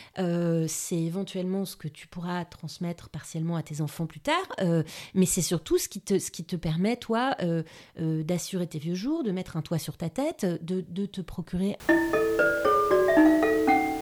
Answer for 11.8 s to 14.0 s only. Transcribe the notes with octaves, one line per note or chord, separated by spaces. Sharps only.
E4 D#5
A4 D#5
B4 D5
G#4 C#5
F#4 D5
E5
D#4
F5
A4 F5
C#4 F#5